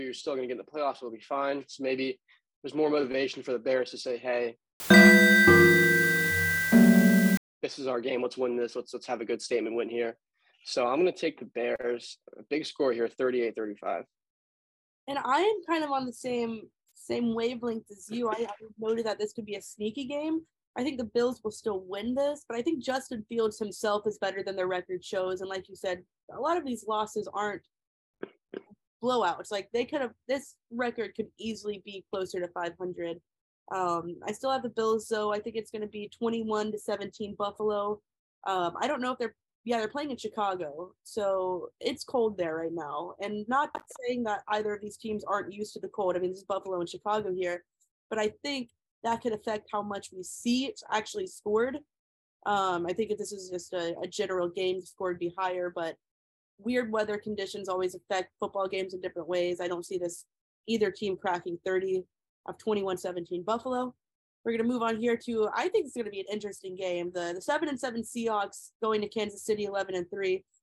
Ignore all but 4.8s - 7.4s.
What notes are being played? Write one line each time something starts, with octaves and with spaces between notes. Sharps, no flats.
G3 G#3 F4 B4 G6 B6
F#2 E3 F4 A#4
F#3 G3 A3 A#3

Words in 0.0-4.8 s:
You're still going to get in the playoffs. It'll be fine. So maybe there's more motivation for the Bears to say, "Hey,